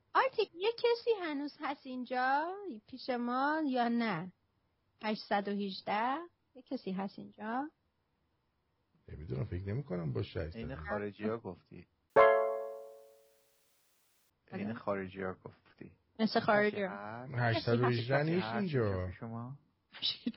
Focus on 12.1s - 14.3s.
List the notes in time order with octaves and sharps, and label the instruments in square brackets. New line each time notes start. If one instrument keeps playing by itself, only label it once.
[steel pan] A4 C#5 E5 F5 C6